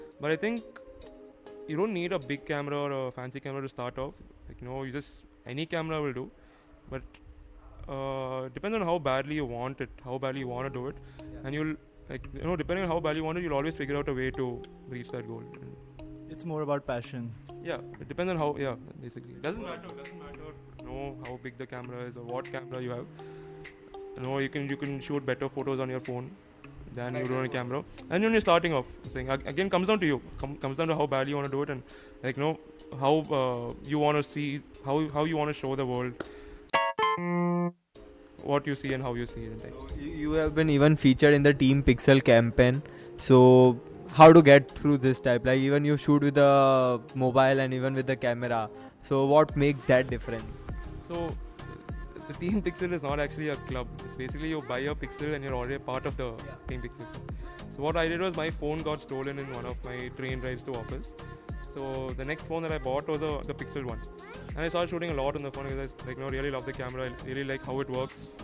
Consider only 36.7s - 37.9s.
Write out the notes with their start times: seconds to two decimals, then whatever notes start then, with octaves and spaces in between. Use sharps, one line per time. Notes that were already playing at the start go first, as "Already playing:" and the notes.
36.74 C#5 E5 A#5 C#6
36.99 A4 C6
37.18 F3